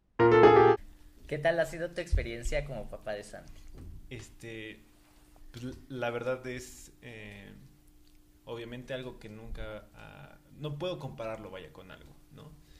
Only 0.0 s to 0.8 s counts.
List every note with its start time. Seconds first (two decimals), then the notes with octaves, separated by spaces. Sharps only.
0.19 A#2 A#4
0.32 A4
0.43 A#2 G#4
0.56 G4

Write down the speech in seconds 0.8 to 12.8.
¿Qué tal ha sido tu experiencia como papá de Santi? Este, pues, la verdad es, eh, obviamente algo que nunca, ah, no puedo compararlo, vaya, con algo, ¿no?